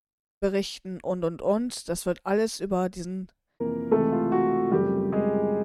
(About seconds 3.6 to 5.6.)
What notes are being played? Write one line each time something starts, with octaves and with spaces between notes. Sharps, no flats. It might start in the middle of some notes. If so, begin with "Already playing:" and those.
Already playing: F2 C3 E3 A#3 A#4
C#2 C3 E3 A3 A4
F4
F#4
F#2 C#3 F3 G3 A3 C4 G4
G#3 G#4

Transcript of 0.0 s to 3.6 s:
berichten und und und, das wird alles über diesen